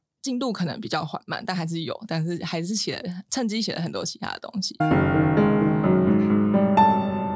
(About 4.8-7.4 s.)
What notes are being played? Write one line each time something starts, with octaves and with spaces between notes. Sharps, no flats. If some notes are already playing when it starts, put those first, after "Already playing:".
Already playing: D#3 F5
F#1
D#3
G#3
D#3
F#2
G#2
G#2
G3
A5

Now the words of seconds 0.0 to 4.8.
进度可能比较缓慢，但还是有，但是还是写，趁机写了很多其他的东西。